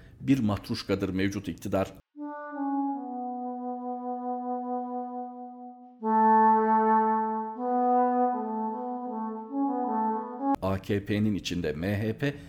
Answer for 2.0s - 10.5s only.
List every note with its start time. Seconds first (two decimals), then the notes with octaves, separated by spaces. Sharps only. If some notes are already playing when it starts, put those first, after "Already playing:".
2.16 D4
2.54 C#4
2.93 B3
6.01 A3
7.55 B3
8.32 A3
8.70 B3
9.00 B3
9.09 A3
9.48 C#4
9.66 B3
9.86 A3
10.12 B3
10.37 C#4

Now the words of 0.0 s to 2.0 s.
Bir matruşkadır mevcut iktidar.